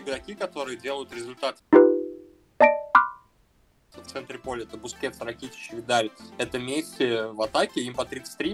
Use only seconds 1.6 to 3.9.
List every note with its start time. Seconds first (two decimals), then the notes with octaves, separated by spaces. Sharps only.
1.73 D#4 F4 G4 B4
2.61 D5 D#5 A5 A#6 D7
2.95 B5 C6 D6 F6 F#6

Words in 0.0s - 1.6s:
игроки, которые делают результат